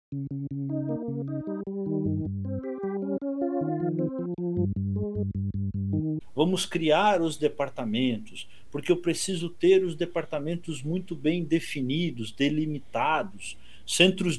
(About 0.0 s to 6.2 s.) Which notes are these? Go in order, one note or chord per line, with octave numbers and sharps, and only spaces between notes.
C#3
C#3
C#3
D#4
A#3
C#3
D#4
G3
G3
D#3
G2
G2
C4
G4
G3
C#4
C#4
F4
D#3
F3
C4
F3
F3
G2
G2
G#3
G2
G2
G2
G2
D#3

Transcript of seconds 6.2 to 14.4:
Vamos criar os departamentos, porque eu preciso ter os departamentos muito bem definidos, delimitados, centros